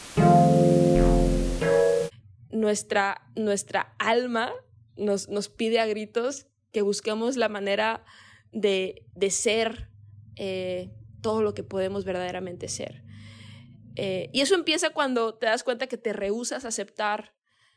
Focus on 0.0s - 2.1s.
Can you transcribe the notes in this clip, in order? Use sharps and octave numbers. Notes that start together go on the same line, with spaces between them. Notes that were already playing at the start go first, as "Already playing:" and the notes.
F2 D#3 F3 G3 A3 F4 G#4
E1
E3 A#4 C#5 G#6